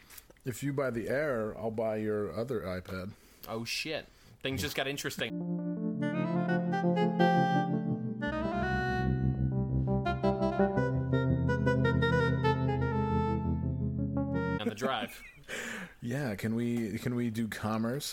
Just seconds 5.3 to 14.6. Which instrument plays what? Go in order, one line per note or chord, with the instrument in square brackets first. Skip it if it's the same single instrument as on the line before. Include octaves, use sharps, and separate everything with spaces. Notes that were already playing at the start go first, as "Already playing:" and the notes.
Already playing: [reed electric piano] F3 D4
F3
D4
A3
C#3
[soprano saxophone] D4
[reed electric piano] F3 [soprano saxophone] D#4
[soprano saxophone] E4
[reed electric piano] F3
[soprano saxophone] F4
[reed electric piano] F3 [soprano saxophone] F#4
[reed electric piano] F3
[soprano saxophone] G4
[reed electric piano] F3
[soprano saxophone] G#4
[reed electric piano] A3
[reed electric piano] F3 [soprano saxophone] G4
[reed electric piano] C#3
D4
A3
B2
G3
[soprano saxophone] D4
[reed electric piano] C2 [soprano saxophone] D#4
[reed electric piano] G3 [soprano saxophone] E4
[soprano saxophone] F4
[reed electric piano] C2 [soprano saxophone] F#4
[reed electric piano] B2
C2
C2
C2
G3
C2
G3
[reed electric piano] C2 [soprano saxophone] F4
[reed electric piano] G3 [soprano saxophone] E4
[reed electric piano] G3 [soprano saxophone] E4
[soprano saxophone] F4
[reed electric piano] G3 [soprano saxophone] F#4
[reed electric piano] C3 [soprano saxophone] B4
[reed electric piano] E2
[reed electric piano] C3 [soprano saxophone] A#4
[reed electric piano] E2
[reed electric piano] G#3 [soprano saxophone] B4
[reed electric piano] C3 [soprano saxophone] B4
[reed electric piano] E2 [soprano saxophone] A#4
[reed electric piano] E3 [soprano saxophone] A#4
[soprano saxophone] B4
[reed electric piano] C3 [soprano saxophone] A#4
[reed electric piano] C3
[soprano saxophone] A4
[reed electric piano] C3
[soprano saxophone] G#4
[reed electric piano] E2
[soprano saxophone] A#4
[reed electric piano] G#3 [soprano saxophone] A4
[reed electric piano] E2
E3
E2
C3
G#3
C#4
C#4
[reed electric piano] F3 [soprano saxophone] A#4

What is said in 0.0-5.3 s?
If you buy the Air, I'll buy your other iPad. Oh shit. Things just got interesting